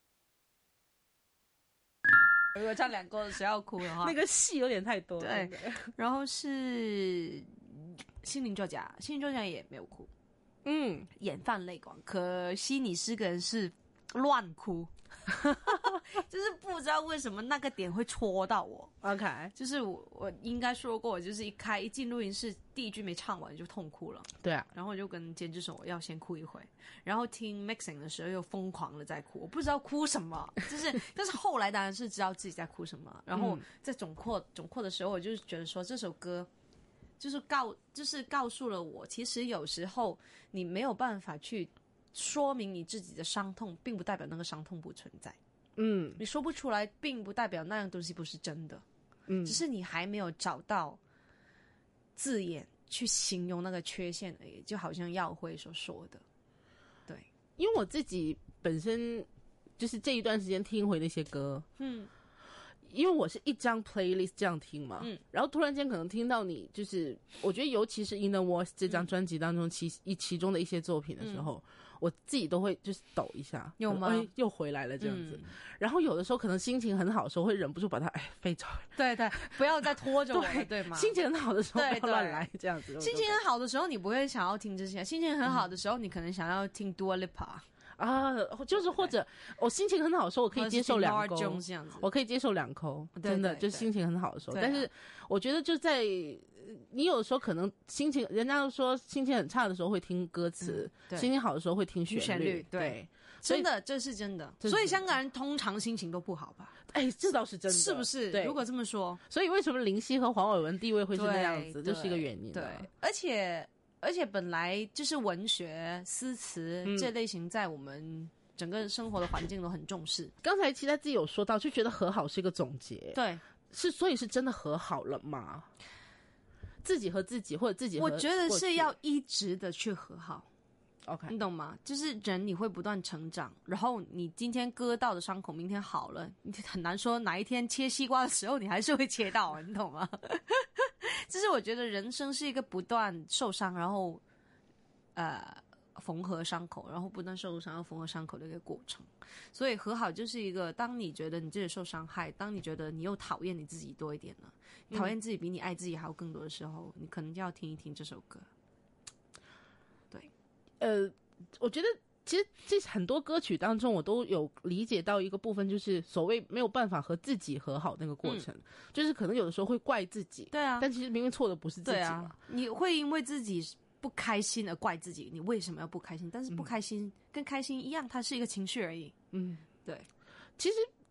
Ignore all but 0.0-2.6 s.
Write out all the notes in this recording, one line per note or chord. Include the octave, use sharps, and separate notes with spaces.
F6 G#6 A6